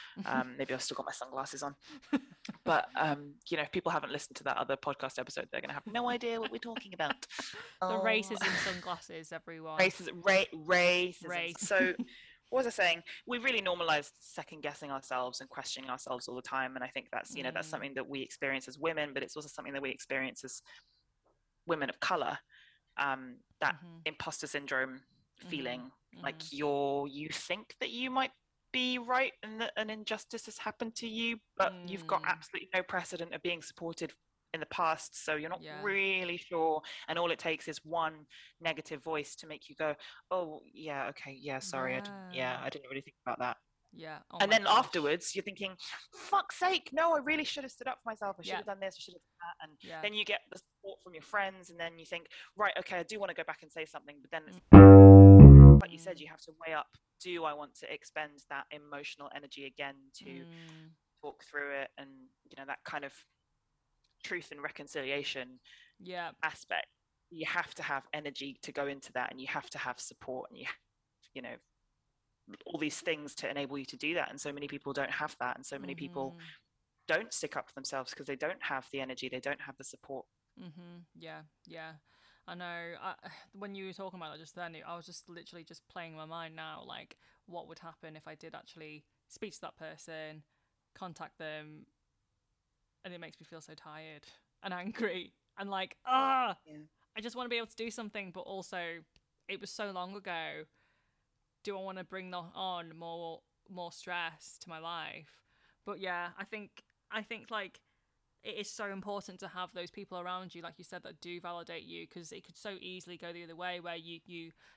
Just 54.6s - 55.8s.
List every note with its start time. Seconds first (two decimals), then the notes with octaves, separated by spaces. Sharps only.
54.73 G2
55.39 C#2